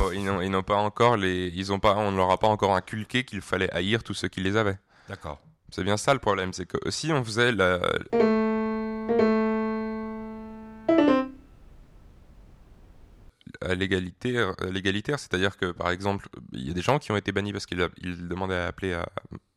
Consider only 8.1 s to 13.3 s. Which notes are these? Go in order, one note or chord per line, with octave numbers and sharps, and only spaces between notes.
A#3
A3
A#3
A3
E4
D4
C4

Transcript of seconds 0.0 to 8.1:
Bon, ils n'ont pas encore les, ils ont pas, on ne leur a pas encore inculqué qu'il fallait haïr tous ceux qui les avaient. D'accord. C'est bien ça le problème, c'est que si on faisait la,